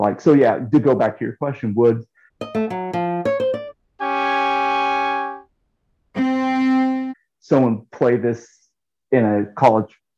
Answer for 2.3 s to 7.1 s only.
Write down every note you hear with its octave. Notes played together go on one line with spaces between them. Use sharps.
D#5
A3
F#3
F3
C#5
C5
D5
C#4 G4 G#5 C#6
C4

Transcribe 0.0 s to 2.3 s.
Like, so yeah, to go back to your question, would